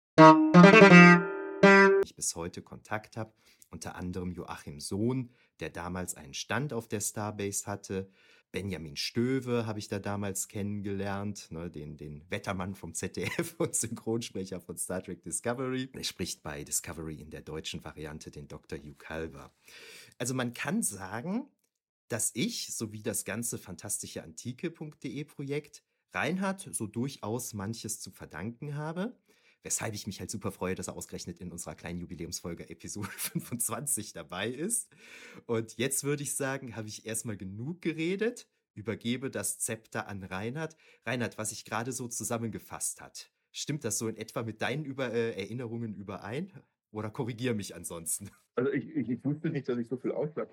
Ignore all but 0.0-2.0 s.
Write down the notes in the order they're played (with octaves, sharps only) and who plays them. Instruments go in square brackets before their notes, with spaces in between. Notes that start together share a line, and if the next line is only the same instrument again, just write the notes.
[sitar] D#3
F3
G3
A3
G3
F3
G3